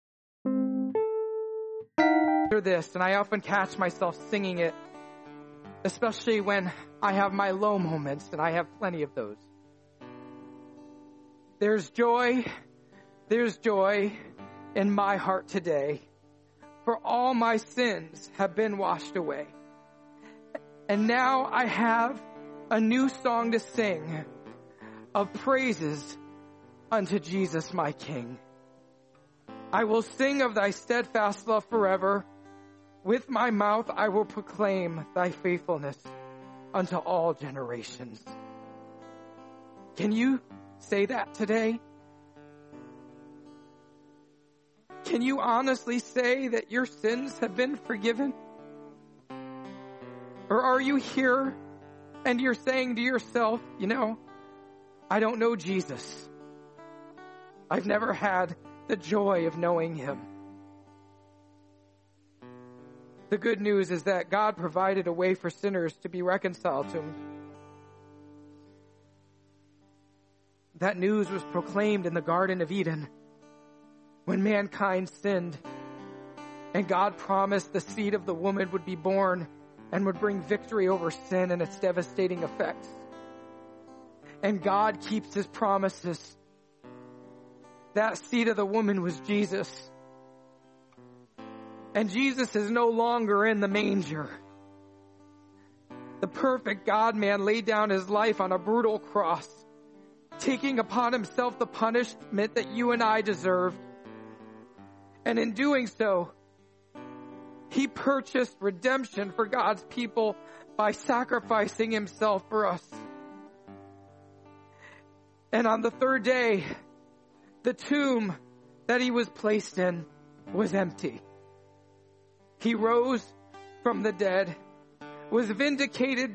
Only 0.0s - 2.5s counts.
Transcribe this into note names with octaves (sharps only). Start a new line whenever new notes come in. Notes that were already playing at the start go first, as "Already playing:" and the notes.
G#3 C4
A4
D#4 E4 F5 F#5 B6
G5